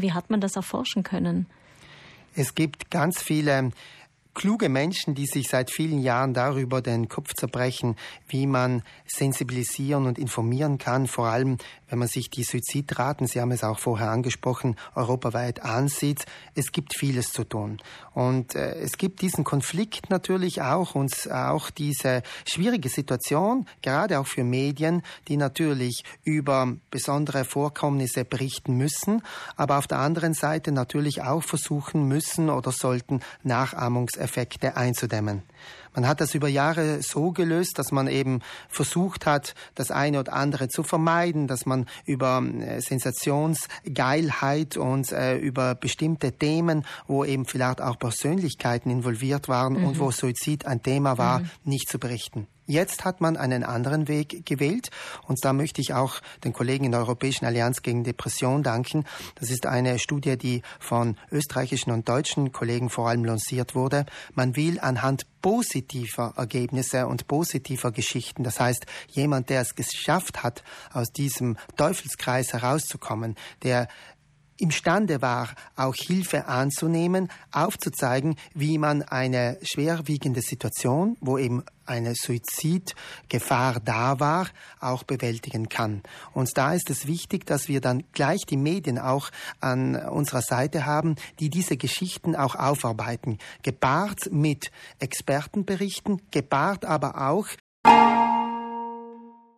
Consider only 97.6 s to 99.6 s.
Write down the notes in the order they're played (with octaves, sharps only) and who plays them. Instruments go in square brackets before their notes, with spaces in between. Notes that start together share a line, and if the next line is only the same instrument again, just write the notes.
[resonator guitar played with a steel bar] A#3 G#5 A#5